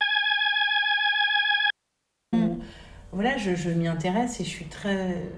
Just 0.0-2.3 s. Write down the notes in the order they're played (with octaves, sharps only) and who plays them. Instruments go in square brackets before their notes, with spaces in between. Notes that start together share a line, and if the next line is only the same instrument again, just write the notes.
[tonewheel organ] G#5 G#6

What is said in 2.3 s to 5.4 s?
ou voilà, je, je m'y intéresse et je suis très